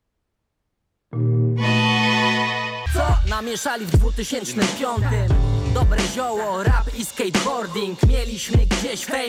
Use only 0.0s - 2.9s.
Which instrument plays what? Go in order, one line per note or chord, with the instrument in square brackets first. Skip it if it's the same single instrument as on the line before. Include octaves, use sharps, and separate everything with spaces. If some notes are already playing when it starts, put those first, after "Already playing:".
[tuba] D#2 [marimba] A#2
[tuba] A3 [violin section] F#4 A5 C#6 [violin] B4 D#5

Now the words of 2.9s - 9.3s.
co namieszali w 2005 Dobre zioło, rap i skateboarding. Mieliśmy gdzieś fame